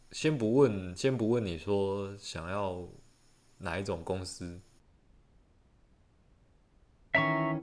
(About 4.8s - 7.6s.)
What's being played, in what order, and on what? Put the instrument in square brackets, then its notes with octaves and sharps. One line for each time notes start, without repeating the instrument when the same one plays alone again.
[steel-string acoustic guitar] D#3 E3 C#4 [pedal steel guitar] E5 A#5 C#6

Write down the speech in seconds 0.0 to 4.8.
先不问，先不问你说想要哪一种公司